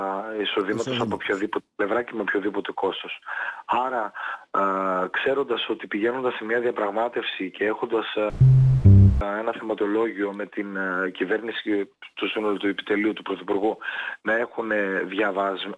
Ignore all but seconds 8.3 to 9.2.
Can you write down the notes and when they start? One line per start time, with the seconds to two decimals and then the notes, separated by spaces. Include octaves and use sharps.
8.41 C3
8.85 C2 G2 G3